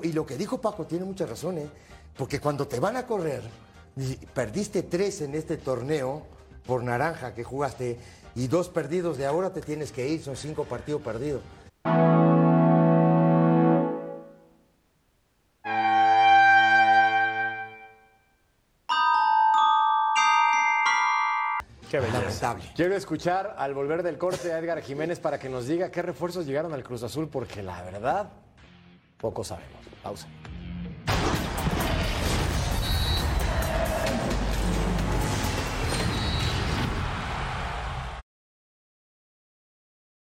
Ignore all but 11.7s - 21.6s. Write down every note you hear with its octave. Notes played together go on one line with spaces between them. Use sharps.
E3 A3 B3 C#4 F#4
A2 G5
A#5 B5 D#6 G6
A5
D6 D#6
A#5 D#6 G6 C7 D7 F7
C7
B5 C#6 D6 F6 B6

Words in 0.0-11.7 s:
Y lo que dijo Paco tiene mucha razón, ¿eh? Porque cuando te van a correr, perdiste tres en este torneo por naranja que jugaste y dos perdidos de ahora te tienes que ir, son cinco partidos perdidos.